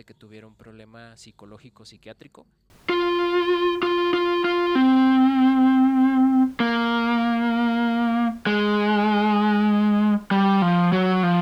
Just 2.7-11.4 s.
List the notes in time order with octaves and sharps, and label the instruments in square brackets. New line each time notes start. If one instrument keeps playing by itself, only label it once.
[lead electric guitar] F4
F4
F4
F4
C4
A#3
G#3
G3
F3
F#3
F3